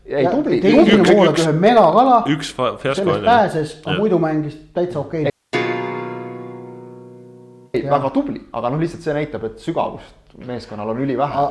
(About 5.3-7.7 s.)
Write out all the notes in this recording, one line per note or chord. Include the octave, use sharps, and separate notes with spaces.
B2 D#3 F#3 A#3 F4 G#4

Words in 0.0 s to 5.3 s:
ei tubli. tegi ühe megakala. üks fiasko oli. pääses, aga muidu mängis täitsa okeilt.